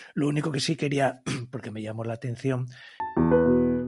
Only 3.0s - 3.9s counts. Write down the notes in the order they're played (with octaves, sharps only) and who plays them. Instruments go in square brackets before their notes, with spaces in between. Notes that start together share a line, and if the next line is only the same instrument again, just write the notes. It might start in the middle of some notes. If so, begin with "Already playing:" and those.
Already playing: [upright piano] A5
E2
B4
B2